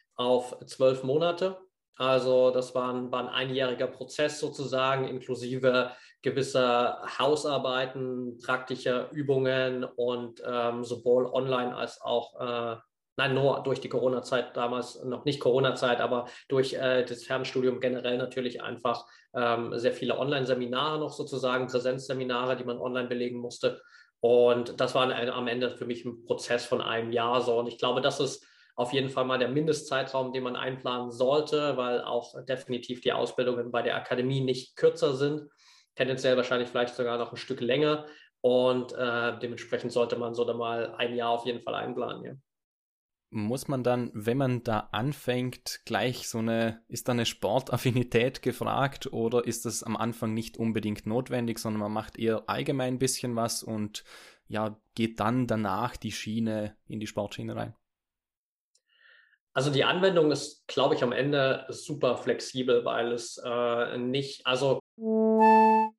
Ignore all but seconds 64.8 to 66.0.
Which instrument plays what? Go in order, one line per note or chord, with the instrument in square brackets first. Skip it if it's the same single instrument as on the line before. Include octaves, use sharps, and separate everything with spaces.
[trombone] A3
[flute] A5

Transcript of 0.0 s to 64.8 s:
auf zwölf Monate. Also das war ein, war ein einjähriger Prozess sozusagen, inklusive gewisser Hausarbeiten, praktischer Übungen und ähm, sowohl online als auch äh, Nein, nur durch die Corona-Zeit damals, noch nicht Corona-Zeit, aber durch äh, das Fernstudium generell natürlich einfach ähm, sehr viele Online-Seminare noch sozusagen, Präsenzseminare, die man online belegen musste. Und das war ein, am Ende für mich ein Prozess von einem Jahr so. Und ich glaube, das ist auf jeden Fall mal der Mindestzeitraum, den man einplanen sollte, weil auch definitiv die Ausbildungen bei der Akademie nicht kürzer sind. Tendenziell wahrscheinlich vielleicht sogar noch ein Stück länger. Und äh, dementsprechend sollte man so da mal ein Jahr auf jeden Fall einplanen. Ja muss man dann, wenn man da anfängt, gleich so eine, ist da eine Sportaffinität gefragt oder ist das am Anfang nicht unbedingt notwendig, sondern man macht eher allgemein ein bisschen was und ja, geht dann danach die Schiene in die Sportschiene rein? Also die Anwendung ist, glaube ich, am Ende super flexibel, weil es äh, nicht, also